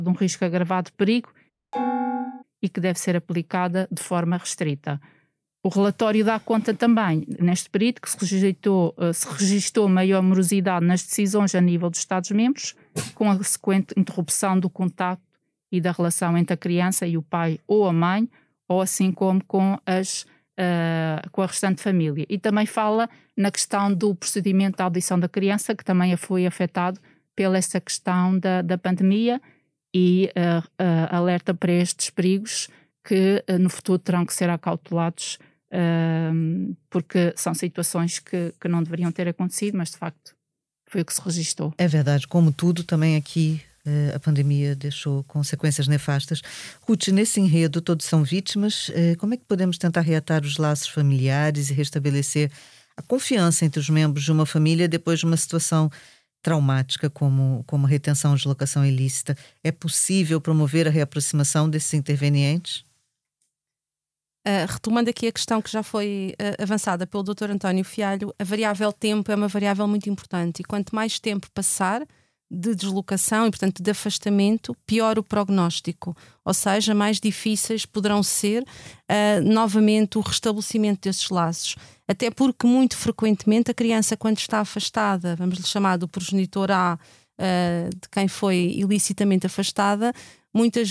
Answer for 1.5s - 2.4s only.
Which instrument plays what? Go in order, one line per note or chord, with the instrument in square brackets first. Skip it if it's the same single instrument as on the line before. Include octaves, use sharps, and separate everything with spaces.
[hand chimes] B3 C4 B4 G5 G#5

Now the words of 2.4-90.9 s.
e que deve ser aplicada de forma restrita. O relatório dá conta também, neste período, que se registrou, eh, se maior morosidade nas decisões a nível dos Estados-membros, com a sequente interrupção do contacto e da relação entre a criança e o pai ou a mãe, ou assim como com, as, uh, com a restante família. E também fala na questão do procedimento da audição da criança, que também foi afetado pela essa questão da, da pandemia e uh, uh, alerta para estes perigos que no futuro terão que ser acautelados porque são situações que, que não deveriam ter acontecido, mas de facto foi o que se registrou. É verdade, como tudo, também aqui uh, a pandemia deixou consequências nefastas. Ruth, nesse enredo todos são vítimas, uh, como é que podemos tentar reatar os laços familiares e restabelecer a confiança entre os membros de uma família depois de uma situação traumática como, como a retenção de locação ilícita? É possível promover a reaproximação desses intervenientes? Uh, retomando aqui a questão que já foi uh, avançada pelo Dr. António Fialho, a variável tempo é uma variável muito importante e quanto mais tempo passar de deslocação e, portanto, de afastamento, pior o prognóstico, ou seja, mais difíceis poderão ser uh, novamente o restabelecimento desses laços. Até porque, muito frequentemente, a criança, quando está afastada, vamos lhe chamar do progenitor A, de quem foi ilicitamente afastada, muitas